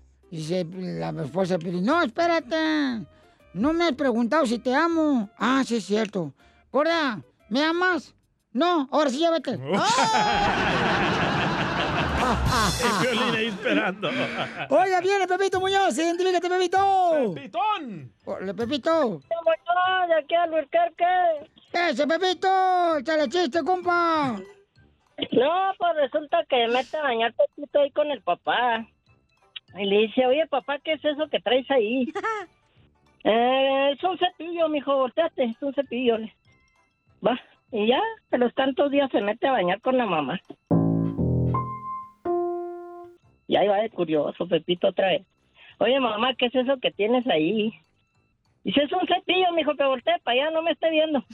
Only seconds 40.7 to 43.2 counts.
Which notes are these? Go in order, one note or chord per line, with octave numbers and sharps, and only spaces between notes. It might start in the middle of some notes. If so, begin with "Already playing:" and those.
A1
E1
C6
F4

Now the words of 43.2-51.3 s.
Y ahí va de curioso, Pepito otra vez. Oye, mamá, ¿qué es eso que tienes ahí? Dice, es un cepillo, mijo, que voltee para allá, no me esté viendo.